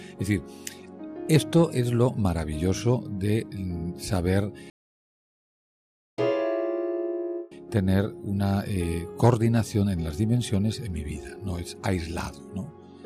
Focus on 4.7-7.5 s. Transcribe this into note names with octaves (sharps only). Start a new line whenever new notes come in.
E4 F4 G4 G#4 C#5